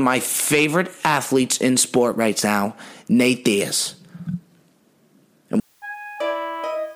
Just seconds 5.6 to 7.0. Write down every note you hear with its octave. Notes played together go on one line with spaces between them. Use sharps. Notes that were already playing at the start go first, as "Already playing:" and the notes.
G#5
E4 D5
D#5